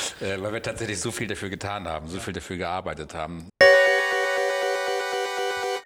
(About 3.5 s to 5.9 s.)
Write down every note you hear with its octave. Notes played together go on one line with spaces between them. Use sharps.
G4 B4 C#5 F#5 A#6